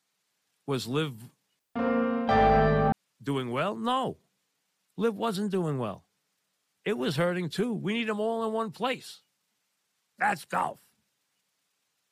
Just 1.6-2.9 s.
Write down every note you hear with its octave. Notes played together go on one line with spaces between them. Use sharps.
A#3 C4
G#1 A3 D5 E5 G5 D6 A6